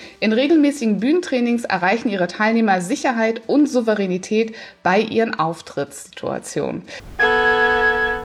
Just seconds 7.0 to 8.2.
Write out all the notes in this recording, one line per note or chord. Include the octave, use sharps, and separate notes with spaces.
B3 A4 G#6